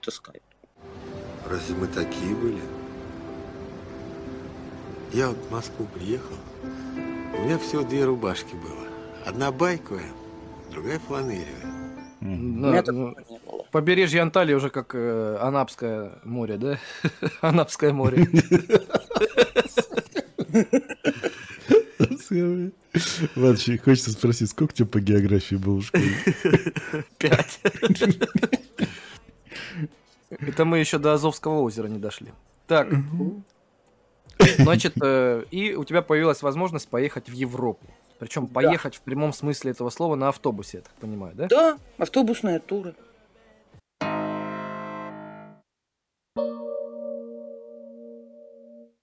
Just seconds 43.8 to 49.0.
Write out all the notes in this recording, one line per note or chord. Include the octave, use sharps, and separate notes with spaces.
G#1 D#3 G#3 D#4 F#4 C5 E5
A#3 A#4 C#5 D5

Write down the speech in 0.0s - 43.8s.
таскают. Разве мы такие были? Я вот в Москву приехал, у меня всего две рубашки было. Одна байковая, другая фланелевая. Ну, побережье Анталии уже как э, Анапское море, да? Анапское море. Ладно, хочется спросить, сколько тебе по географии было в школе? Пять. Это мы еще до Азовского озера не дошли. Так. Значит, э, и у тебя появилась возможность поехать в Европу. Причем поехать в прямом смысле этого слова на автобусе, я так понимаю, да? Да, автобусные туры.